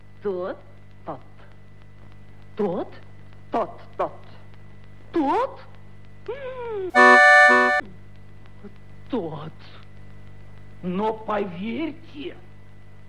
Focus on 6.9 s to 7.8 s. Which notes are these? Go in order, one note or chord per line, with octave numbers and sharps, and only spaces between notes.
B3 F#4 D5 F#5
B3 F#4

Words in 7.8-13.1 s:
Тот. Но поверьте,